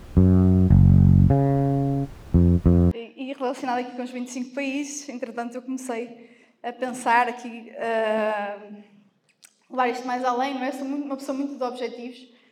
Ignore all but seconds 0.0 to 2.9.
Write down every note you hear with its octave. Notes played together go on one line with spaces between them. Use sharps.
F#2
F#1
C#3
F2
F2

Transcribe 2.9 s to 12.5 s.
e relacionado aqui com os 25 países, entretanto eu comecei a pensar aqui, uh, levar isto mais além, não é? Sou uma pessoa muito de objetivos,